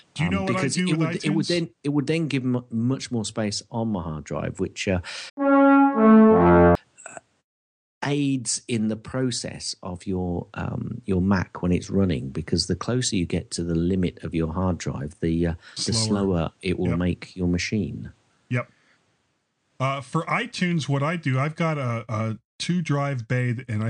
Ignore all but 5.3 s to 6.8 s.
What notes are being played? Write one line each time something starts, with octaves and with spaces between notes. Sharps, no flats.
C#4
A3
F2